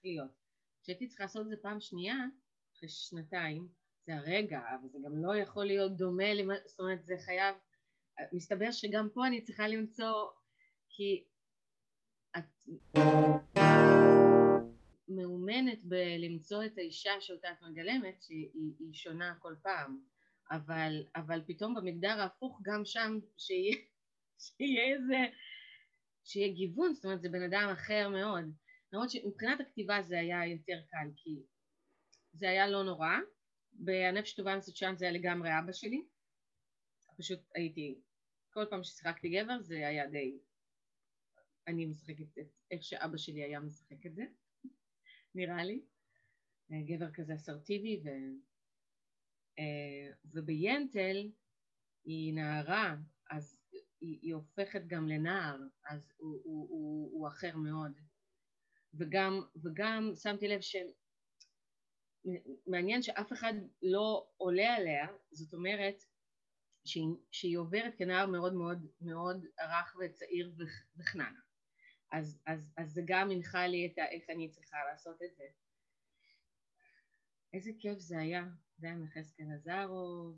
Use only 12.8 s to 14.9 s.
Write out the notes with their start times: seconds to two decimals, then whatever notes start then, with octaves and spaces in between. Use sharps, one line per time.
12.96 D3 D#3 C4
13.56 A#2 D#3 G3